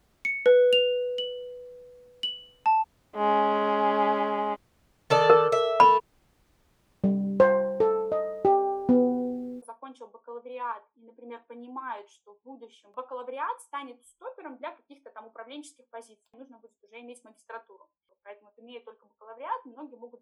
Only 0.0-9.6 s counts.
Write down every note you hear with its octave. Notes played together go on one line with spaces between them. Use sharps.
C#7
B4
F7
F#7
F#7
A5
G#3 C#4
D#3 A4 D5
A#4
E5
A3 B5
G3
C5
A4
D#5
G4
B3